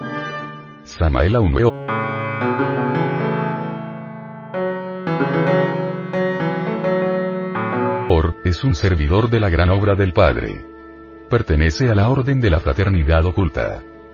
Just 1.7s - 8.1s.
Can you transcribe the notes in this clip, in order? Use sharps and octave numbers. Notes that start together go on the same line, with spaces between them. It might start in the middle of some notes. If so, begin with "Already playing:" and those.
Already playing: C#3
A2
B2
C#3
B2
E3
A3
F#3
E3
C#3
E3
F#3
F#3
E3
A3
F#3
F#3
A2
B2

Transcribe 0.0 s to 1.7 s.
Samael